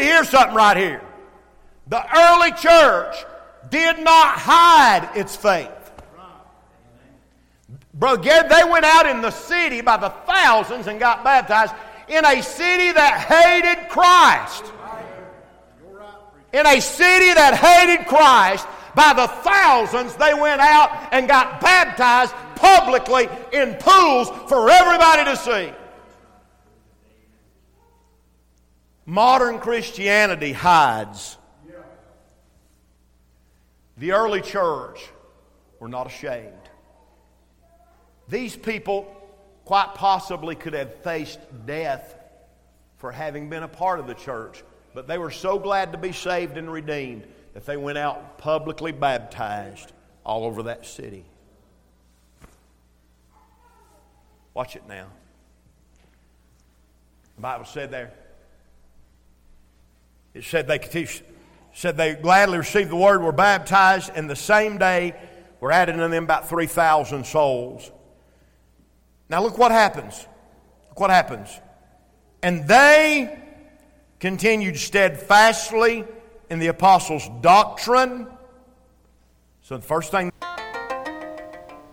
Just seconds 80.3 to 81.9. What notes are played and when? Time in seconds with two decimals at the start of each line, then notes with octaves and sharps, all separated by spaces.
80.42 F3 F4
80.58 F3 A3 A4
80.74 A#3 C4 A#4
80.90 F3 C4 C5
81.05 F3 D#4 D#5
81.21 F3
81.38 F3
81.53 F3
81.69 D3